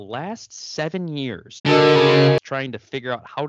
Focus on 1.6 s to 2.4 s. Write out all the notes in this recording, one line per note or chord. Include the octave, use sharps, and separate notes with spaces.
D3 D4 F#4 A#4 D#5
C#3